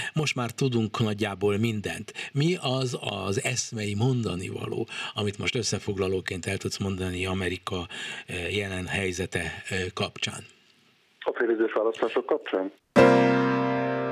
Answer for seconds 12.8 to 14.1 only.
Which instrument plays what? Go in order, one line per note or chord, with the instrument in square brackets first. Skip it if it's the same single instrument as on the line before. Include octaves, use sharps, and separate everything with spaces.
[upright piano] C3 G3 A#3 F4 C5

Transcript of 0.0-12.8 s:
Most már tudunk nagyjából mindent. Mi az az eszmei mondani való, amit most összefoglalóként el tudsz mondani Amerika jelen helyzete kapcsán? A félidős választások kapcsán?